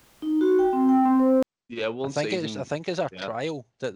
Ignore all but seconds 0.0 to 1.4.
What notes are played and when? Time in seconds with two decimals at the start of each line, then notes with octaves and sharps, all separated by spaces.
0.22 D#4
0.41 F#4
0.59 G5
0.73 C4
0.89 G5
1.06 C4
1.19 C5